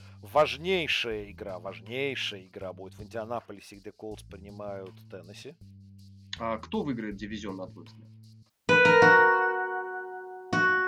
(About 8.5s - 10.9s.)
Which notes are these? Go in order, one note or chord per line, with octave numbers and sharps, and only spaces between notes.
B4
A#4
F#4
F#4